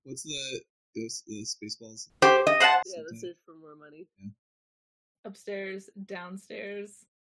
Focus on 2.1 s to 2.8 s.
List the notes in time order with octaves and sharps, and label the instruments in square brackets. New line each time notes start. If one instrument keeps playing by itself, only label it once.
[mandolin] G4 [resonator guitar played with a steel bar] C5
[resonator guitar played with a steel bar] D#5
[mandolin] C5 F#5 A5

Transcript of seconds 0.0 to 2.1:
What's the ghost? The Spaceballs.